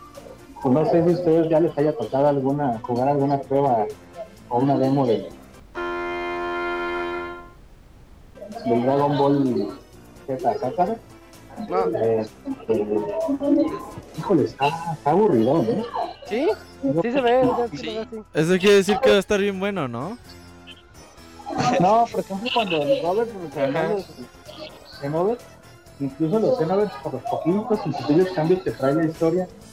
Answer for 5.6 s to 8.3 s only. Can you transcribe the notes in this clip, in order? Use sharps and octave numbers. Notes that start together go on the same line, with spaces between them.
F2 F4